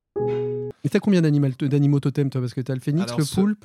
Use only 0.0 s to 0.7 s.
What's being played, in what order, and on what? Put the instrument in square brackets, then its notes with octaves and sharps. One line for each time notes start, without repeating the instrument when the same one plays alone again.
[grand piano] B2 G#4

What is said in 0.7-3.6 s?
Et t'as combien d'animal- d'animaux totems toi? Parce que t'as le phénix, Alors, le poulpe.